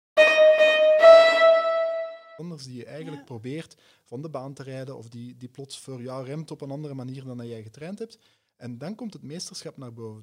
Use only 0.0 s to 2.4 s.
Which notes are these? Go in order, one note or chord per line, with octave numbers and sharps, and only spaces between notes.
D#5
D#5
E5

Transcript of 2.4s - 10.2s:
anders die je eigenlijk probeert van de baan te rijden of die, die plots voor jou remt op een andere manier dan dat jij getraind hebt. En dan komt het meesterschap naar boven.